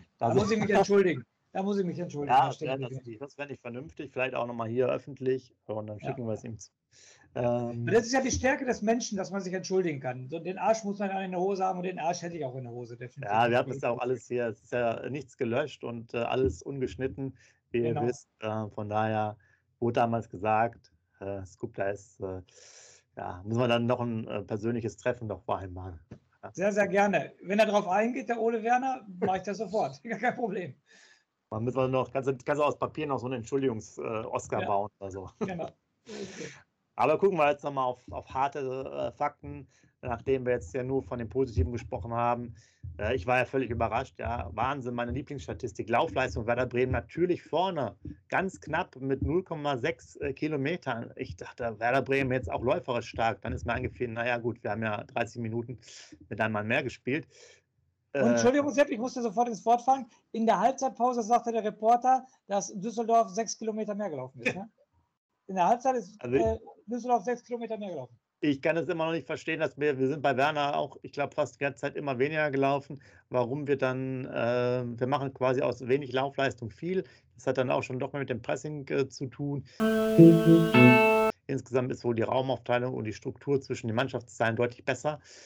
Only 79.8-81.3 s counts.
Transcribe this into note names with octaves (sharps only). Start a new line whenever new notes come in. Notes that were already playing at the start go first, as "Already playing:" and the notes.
Already playing: A3
E3
E3
B2 A3 A4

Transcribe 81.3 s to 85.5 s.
Insgesamt ist wohl die Raumaufteilung und die Struktur zwischen den Mannschaftsteilen deutlich besser.